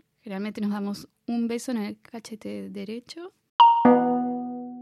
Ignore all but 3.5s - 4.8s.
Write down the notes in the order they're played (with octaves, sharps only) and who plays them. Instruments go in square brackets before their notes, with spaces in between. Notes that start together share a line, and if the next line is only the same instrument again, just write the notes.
[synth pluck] A#5
[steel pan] B3